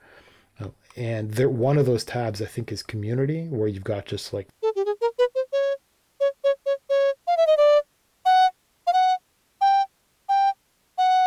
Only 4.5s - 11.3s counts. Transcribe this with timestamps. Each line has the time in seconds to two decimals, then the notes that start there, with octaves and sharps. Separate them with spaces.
4.63 A4
4.76 G4
4.85 G#4
5.01 A#4
5.19 B4
5.35 C5
5.53 C#5
6.20 C#5
6.44 C#5
6.66 C#5
6.90 C#5
7.27 F5
7.37 E5
7.47 D#5
7.57 D5
8.26 F#5
8.87 F5
8.93 F#5
9.61 G5
10.29 G5
10.98 F#5